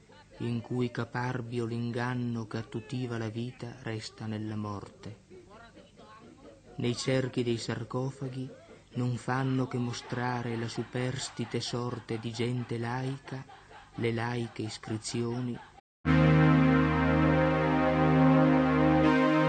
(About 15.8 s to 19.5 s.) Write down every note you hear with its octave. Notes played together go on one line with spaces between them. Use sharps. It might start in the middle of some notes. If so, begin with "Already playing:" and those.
D#2 D#3 C4
D#3 C4 D#4 C5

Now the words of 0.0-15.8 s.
in cui caparbio l'inganno che attutiva la vita resta nella morte. Nei cerchi dei sarcofagi non fanno che mostrare la superstite sorte di gente laica, le laiche iscrizioni